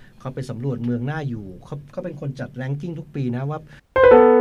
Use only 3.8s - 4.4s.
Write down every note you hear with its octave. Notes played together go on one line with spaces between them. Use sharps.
C5
B4
B3 A4